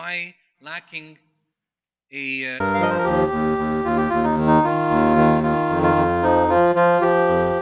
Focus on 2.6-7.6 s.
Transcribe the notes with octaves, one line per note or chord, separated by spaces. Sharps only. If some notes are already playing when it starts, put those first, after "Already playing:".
Already playing: G2 A#4
F5
F3 D#5
C5
A#4
D#2 G4
D#2
D#2
D#2 F4
G4
D#2 F4
D#4
D#3
D#4
D#3 F4
D#2
D#3
D#3 F4
F2
F4
F2
F3 D#4
F3 F4
F3 F4
F3 G4
F2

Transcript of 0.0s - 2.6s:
I lacking a